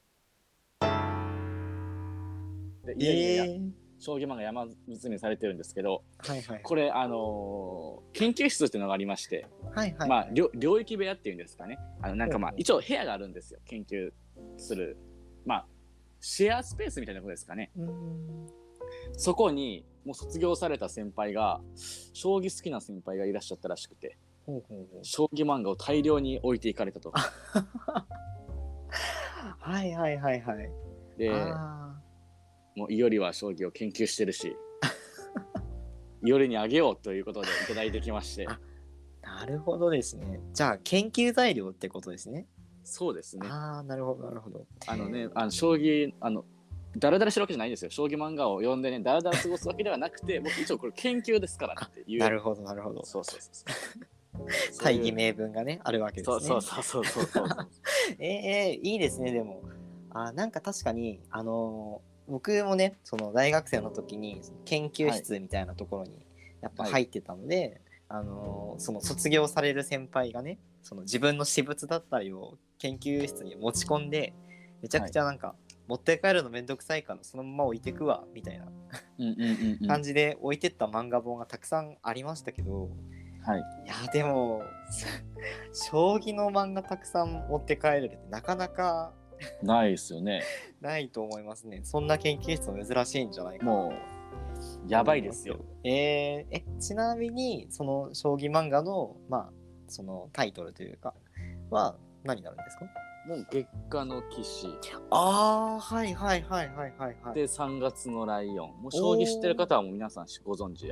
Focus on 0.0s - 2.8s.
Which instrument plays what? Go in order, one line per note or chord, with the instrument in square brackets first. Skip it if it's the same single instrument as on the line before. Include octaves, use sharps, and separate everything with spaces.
[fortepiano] C#2 C#3 [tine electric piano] F#2 D#4 [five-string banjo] A4 E5